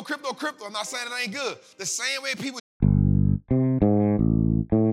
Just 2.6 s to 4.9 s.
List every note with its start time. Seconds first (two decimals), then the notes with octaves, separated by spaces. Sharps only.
2.82 G1
3.51 C3
3.82 G#2
4.19 A1
4.72 A2